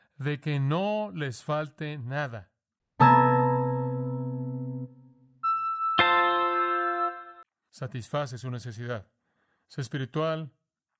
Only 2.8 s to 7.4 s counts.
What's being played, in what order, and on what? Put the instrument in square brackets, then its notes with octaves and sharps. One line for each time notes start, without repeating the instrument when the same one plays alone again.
[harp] C3 B3 A5 A#5 E6 G#6
[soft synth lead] E6
[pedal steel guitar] F4 C5 A5